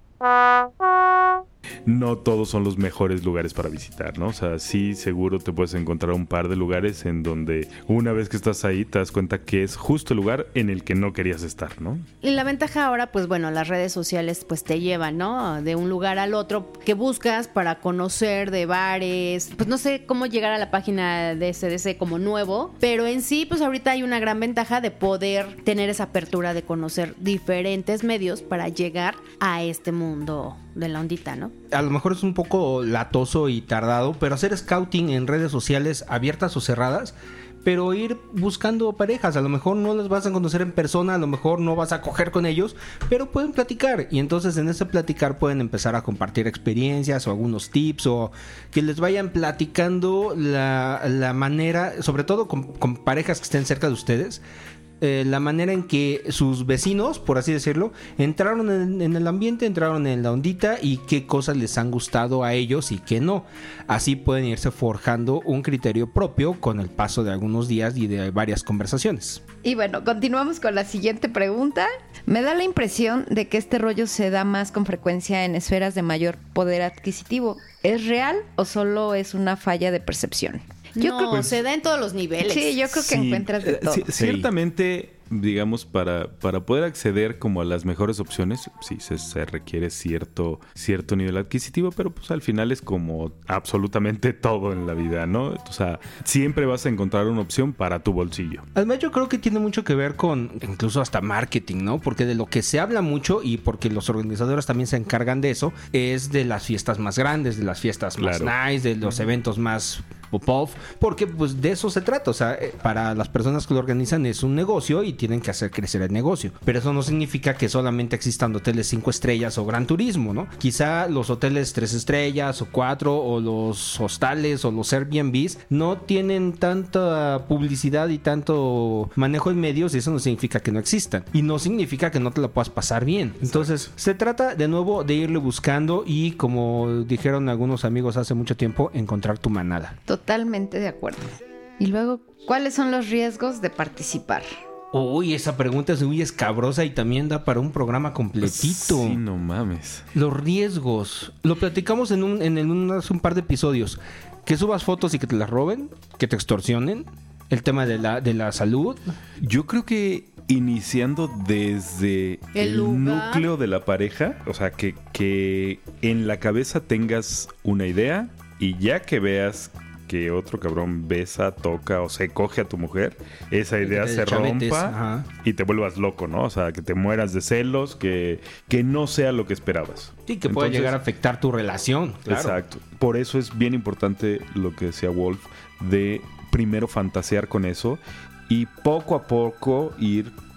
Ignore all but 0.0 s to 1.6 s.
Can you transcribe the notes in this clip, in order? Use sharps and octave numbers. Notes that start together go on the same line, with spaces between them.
B3
F#4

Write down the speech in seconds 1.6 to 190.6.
no todos son los mejores lugares para visitar, ¿no? O sea, sí, seguro te puedes encontrar un par de lugares en donde una vez que estás ahí te das cuenta que es justo el lugar en el que no querías estar, ¿no? Y la ventaja ahora, pues bueno, las redes sociales pues te llevan, ¿no? De un lugar al otro que buscas para conocer de bares, pues no sé cómo llegar a la página de SDC como nuevo, pero en sí, pues ahorita hay una gran ventaja de poder tener esa apertura de conocer diferentes medios para llegar a este mundo de la ondita, ¿no? A lo mejor es un poco latoso y tardado, pero hacer scouting en redes sociales abiertas o cerradas pero ir buscando parejas. A lo mejor no las vas a conocer en persona, a lo mejor no vas a coger con ellos, pero pueden platicar. Y entonces en ese platicar pueden empezar a compartir experiencias o algunos tips o que les vayan platicando la, la manera, sobre todo con, con parejas que estén cerca de ustedes, eh, la manera en que sus vecinos, por así decirlo, entraron en, en, el ambiente, entraron en la ondita y qué cosas les han gustado a ellos y qué no. Así pueden irse forjando un criterio propio con el paso de algunos días y de varias conversaciones. Y bueno, continuamos con la siguiente pregunta. Me da la impresión de que este rollo se da más con frecuencia en esferas de mayor poder adquisitivo. ¿Es real o solo es una falla de percepción? Yo no, creo que se da en todos los niveles. Sí, yo creo que sí, encuentras de todo. Sí, ciertamente, digamos, para, para poder acceder como a las mejores opciones, sí, se, se, requiere cierto, cierto nivel adquisitivo, pero pues al final es como absolutamente todo en la vida, ¿no? O sea, siempre vas a encontrar una opción para tu bolsillo. Además, yo creo que tiene mucho que ver con incluso hasta marketing, ¿no? Porque de lo que se habla mucho y porque los organizadores también se encargan de eso, es de las fiestas más grandes, de las fiestas más claro. nice, de los eventos más pop porque pues de eso se trata, o sea, eh, para las personas que lo organizan es un negocio y tienen que hacer crecer el negocio, pero eso no significa que solamente existan hoteles 5 estrellas o gran turismo, ¿no? Quizá los hoteles 3 estrellas o 4 o los hostales o los Airbnbs no tienen tanta publicidad y tanto manejo en medios y eso no significa que no existan y no significa que no te la puedas pasar bien. Entonces, se trata de nuevo de irle buscando y como dijeron algunos amigos hace mucho tiempo, encontrar tu manada. Totalmente de acuerdo. Y luego, ¿cuáles son los riesgos de participar? Uy, esa pregunta es muy escabrosa y también da para un programa completito. Sí, no mames. Los riesgos. Lo platicamos en un, en un, hace un par de episodios. Que subas fotos y que te las roben, que te extorsionen. El tema de la, de la salud. Yo creo que iniciando desde el, el núcleo de la pareja, o sea, que, que en la cabeza tengas una idea y ya que veas que otro cabrón besa, toca o se coge a tu mujer, esa idea se chavetes, rompa ajá. y te vuelvas loco, ¿no? O sea, que te mueras de celos, que, que no sea lo que esperabas. Sí, que pueda llegar a afectar tu relación. Claro. Exacto. Por eso es bien importante lo que decía Wolf, de primero fantasear con eso y poco a poco ir